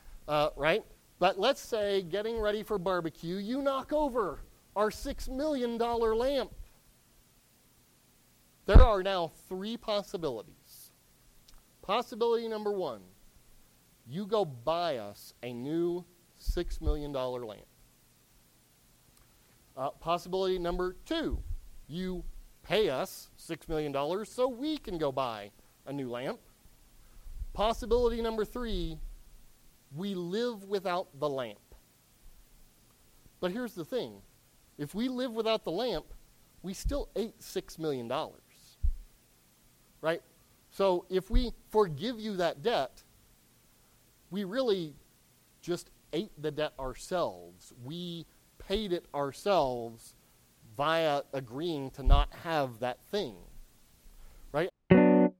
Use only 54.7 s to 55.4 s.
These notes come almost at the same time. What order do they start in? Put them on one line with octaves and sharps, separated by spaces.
F#3 B3 D4